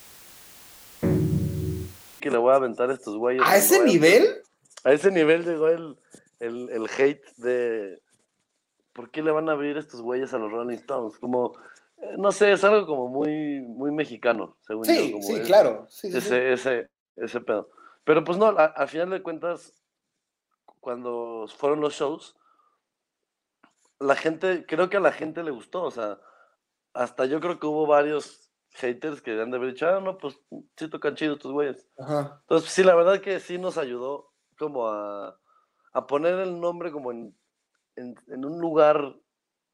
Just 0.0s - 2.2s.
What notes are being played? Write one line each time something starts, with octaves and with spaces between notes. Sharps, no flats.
F2 A2 D3 D#3 F#3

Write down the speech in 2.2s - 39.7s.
que le voy a aventar a estos güeyes. ¿A ese nivel? A ese nivel llegó el, el, el hate de... ¿Por qué le van a abrir estos güeyes a los Rolling Stones? Como, no sé, es algo como muy, muy mexicano, según yo. Sí, como sí, es- claro. Sí, sí, sí. ese, ese, ese pedo. Pero pues no, a- al final de cuentas, cuando fueron los shows, la gente, creo que a la gente le gustó, o sea, hasta yo creo que hubo varios haters que han de haber dicho, ah, no, pues sí tocan chido tus güeyes. Ajá. Entonces, sí, la verdad que sí nos ayudó como a, a poner el nombre como en, en, en un lugar